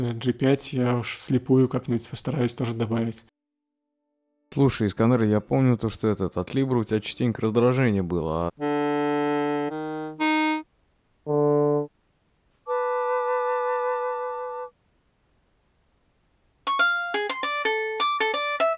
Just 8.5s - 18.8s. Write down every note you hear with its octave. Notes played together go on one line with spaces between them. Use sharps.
D3
D#3
D#4
D3
B4 A5 D6
C#6
F5
G#4
C6
D5
A4
D6
A4
D5
E5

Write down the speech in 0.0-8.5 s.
G5 я уж слепую как-нибудь постараюсь тоже добавить. Слушай, Искандер, я помню то, что этот от Libra у тебя частенько раздражение было,